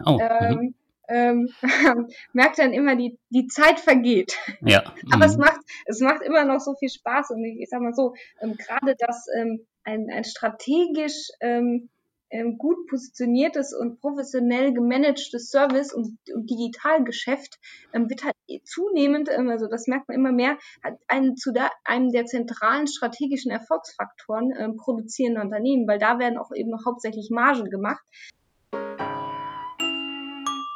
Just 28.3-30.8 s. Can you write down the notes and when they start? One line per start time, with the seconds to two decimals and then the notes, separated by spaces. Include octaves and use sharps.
28.73 G#3 C#4 A#4
28.99 G#1 C#3 G5 B5
29.80 C#4 E4 E5 F7
30.47 D6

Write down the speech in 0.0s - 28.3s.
Oh, ähm, mhm ähm, merkt dann immer, die, die Zeit vergeht. Ja. Aber es mhm. macht, es macht immer noch so viel Spaß und ich, ich sag mal so, ähm, gerade das ähm, ein, ein strategisch ähm, ähm, gut positioniertes und professionell gemanagtes Service und, und Digitalgeschäft ähm, wird halt zunehmend, ähm, also das merkt man immer mehr, hat einen zu da, einem der zentralen strategischen Erfolgsfaktoren ähm, produzierende Unternehmen, weil da werden auch eben noch hauptsächlich Margen gemacht.